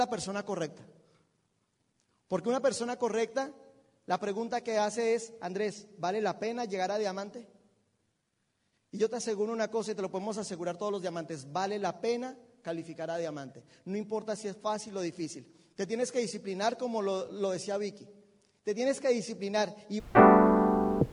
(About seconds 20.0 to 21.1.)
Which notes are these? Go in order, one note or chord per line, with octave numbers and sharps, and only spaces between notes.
G3 A3 B3 D4 F#4 G4